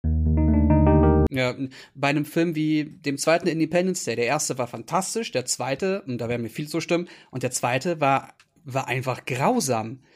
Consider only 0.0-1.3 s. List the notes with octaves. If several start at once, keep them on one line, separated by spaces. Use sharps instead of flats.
D#2
D#2
D#4
A3
D4
D3 D#4
D#4 G4
D#2
G4 A#4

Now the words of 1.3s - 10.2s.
Ja, bei einem Film wie dem zweiten Independence Day, der erste war fantastisch, der zweite, und da werden mir viel zustimmen, und der zweite war, war einfach grausam.